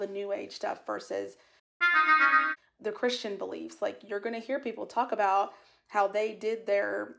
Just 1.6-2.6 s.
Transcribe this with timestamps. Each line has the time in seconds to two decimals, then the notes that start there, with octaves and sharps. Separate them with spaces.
1.81 F4
1.95 D#4
2.07 D#4
2.20 C#4
2.32 D#4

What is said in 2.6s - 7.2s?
the Christian beliefs. Like you're going to hear people talk about how they did their